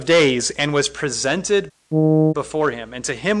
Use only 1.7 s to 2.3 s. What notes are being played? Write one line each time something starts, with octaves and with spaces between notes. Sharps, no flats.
D#3